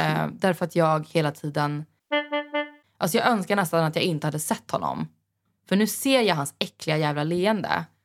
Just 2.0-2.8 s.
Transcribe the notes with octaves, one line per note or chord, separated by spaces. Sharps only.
D4
D4
D4